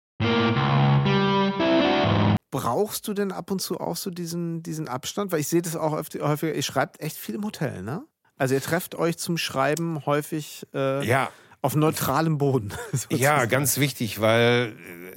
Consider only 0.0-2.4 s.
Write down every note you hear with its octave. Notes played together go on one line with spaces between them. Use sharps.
A2 A#3
C#2
G3
C4 E4
D4 F#4
E2 G#2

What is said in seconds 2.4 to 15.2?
Brauchst du denn ab und zu auch so diesen, diesen Abstand? Weil ich sehe das auch häufiger, ihr schreibt echt viel im Hotel, ne? Also ihr trefft euch zum Schreiben häufig äh, ja. auf neutralem Boden. ja, ganz wichtig, weil